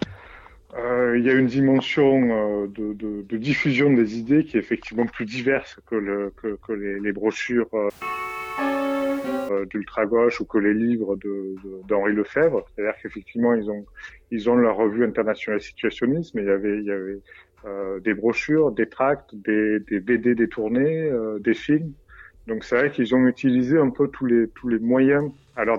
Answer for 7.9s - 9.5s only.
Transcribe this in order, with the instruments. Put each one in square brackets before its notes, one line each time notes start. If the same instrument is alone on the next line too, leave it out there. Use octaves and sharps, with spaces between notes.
[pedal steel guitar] F#4 [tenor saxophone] A4
[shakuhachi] C#4 [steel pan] D5 G#5 A5
[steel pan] C4 [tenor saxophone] C#4 [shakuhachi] G4